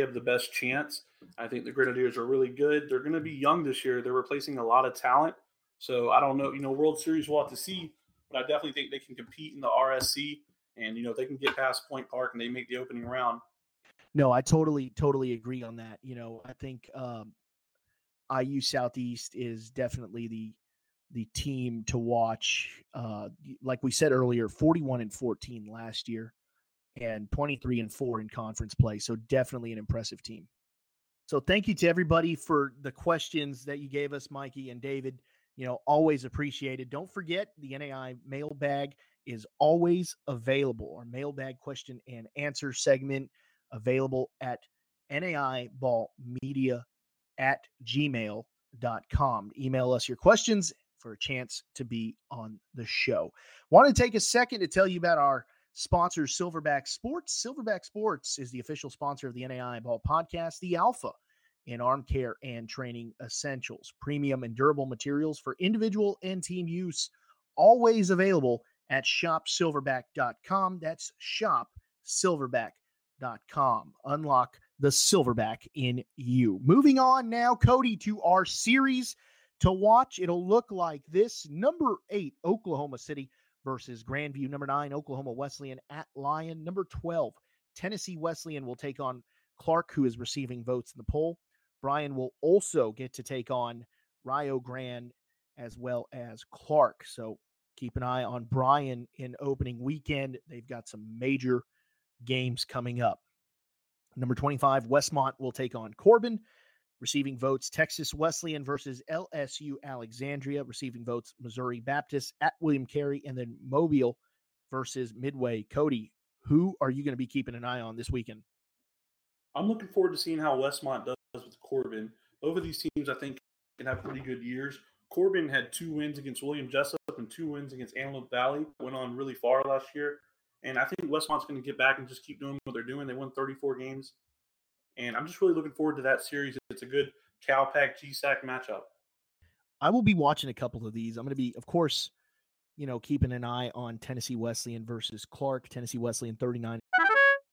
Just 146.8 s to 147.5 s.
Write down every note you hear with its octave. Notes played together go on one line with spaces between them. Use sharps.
F#5
E4
G5
A4
C#5